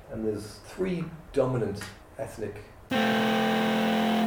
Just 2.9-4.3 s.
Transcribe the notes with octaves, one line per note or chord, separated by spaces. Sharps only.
A3 C4